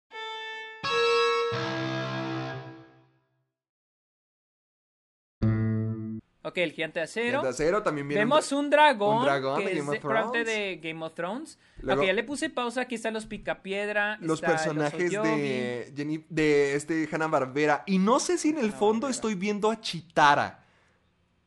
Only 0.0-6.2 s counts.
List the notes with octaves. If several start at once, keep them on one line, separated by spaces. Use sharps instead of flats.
A4
A#4 C#5 E6
C2 E4
A2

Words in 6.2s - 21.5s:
Ok, el gigante de acero. Gigante de acero también viene. Vemos un dragón, un dragón que de es Game of de- parte Thrones. de Game of Thrones. Luego- ok, ya le puse pausa. Aquí están los picapiedra. Los personajes de Jenny, de este Hanna Barbera. Y no sé si en el fondo estoy viendo a Chitara.